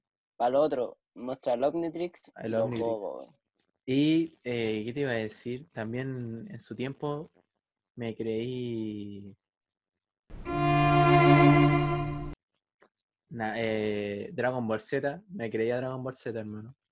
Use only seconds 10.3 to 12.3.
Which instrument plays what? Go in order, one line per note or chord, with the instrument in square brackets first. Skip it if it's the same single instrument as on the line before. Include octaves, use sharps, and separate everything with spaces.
[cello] D3 F4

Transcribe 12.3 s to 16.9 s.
na- eh, Dragon Ball Z, me creía Dragon Ball Z, hermano.